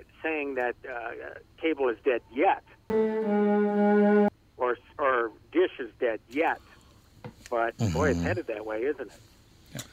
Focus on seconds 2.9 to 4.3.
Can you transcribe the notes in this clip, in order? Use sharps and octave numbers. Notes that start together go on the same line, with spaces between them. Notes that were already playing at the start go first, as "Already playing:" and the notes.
Already playing: A3
G#3
G#3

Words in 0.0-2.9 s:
saying that uh, cable is dead yet,